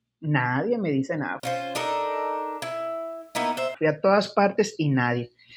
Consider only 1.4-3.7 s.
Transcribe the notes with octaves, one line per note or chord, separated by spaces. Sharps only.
C#4 F4 C5
D4 D#4 A4 A#4
E4
A#3 B3 D#4 E4
C5 E5